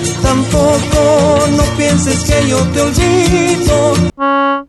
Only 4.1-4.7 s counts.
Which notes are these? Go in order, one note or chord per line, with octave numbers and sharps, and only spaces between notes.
C#4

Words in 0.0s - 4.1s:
tampoco no pienses que yo te olvido,